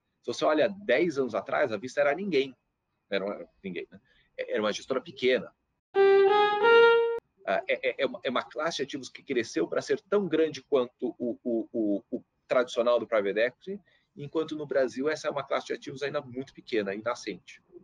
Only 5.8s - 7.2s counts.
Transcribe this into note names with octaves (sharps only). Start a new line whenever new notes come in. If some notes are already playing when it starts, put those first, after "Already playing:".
G4
G#4
A#4